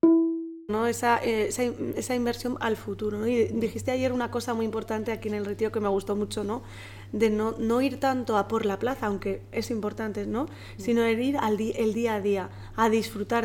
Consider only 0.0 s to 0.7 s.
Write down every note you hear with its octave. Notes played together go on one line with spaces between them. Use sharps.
E4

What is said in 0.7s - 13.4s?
¿no? Esa, eh, esa, esa inversión al futuro, ¿no? Y dijiste ayer una cosa muy importante aquí en el retiro que me gustó mucho, ¿no? De no, no ir tanto a por la plaza, aunque es importante, ¿no? Sino el ir al el día a día, a disfrutar